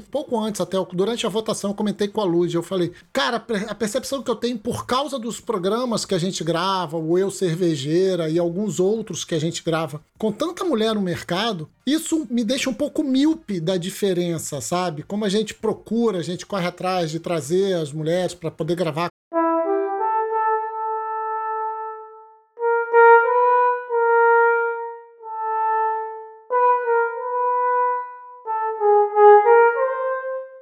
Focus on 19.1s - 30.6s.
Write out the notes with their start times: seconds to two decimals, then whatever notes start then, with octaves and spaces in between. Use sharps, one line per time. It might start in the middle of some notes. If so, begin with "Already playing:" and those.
19.34 E4
19.66 G4
19.99 A4
20.32 A4
20.64 A4
22.60 A#4
22.92 A#4
23.25 B4
23.91 A#4
25.21 A4
26.51 B4
26.84 A#4
27.17 B4
28.47 A4
28.80 G#4
29.13 G#4
29.45 A#4
29.77 C5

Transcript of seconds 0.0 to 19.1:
um pouco antes, até durante a votação, eu comentei com a Luz. Eu falei, cara, a percepção que eu tenho por causa dos programas que a gente grava, o Eu Cervejeira e alguns outros que a gente grava, com tanta mulher no mercado, isso me deixa um pouco míope da diferença, sabe? Como a gente procura, a gente corre atrás de trazer as mulheres para poder gravar